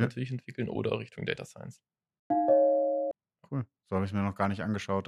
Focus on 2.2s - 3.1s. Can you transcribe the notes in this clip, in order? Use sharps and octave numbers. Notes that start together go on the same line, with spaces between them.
D#4 F5
C#5 D#5